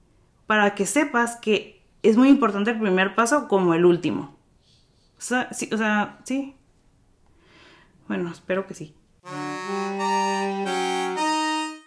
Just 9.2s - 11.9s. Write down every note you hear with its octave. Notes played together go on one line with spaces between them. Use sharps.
D3 F#3
G3
D5 A#5
F#3 C#4 G5
D#4 D#5 A#5